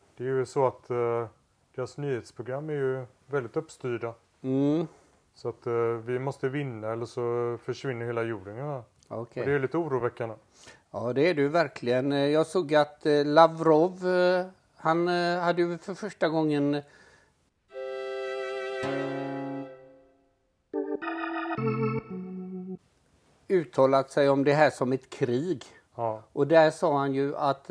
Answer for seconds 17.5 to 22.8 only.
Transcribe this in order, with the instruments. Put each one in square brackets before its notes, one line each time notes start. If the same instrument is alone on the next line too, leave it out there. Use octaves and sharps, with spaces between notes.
[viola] G4 E5 [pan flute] C5
[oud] C#3 C#4 F4
[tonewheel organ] D4 G4 A4
E4 F5 F#5 A5 A#5 D#6
C3 A3 A4 C#6 E6
F#3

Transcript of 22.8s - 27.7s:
uttalat sig om det här som ett krig. Ja. Och där sa han ju att...